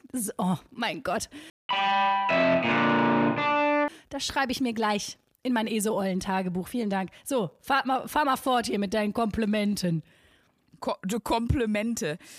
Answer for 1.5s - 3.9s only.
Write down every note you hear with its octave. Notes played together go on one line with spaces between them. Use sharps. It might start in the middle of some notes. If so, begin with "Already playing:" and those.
G5 B5
F2 E5
A#2 D3
D4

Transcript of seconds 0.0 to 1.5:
oh mein Gott.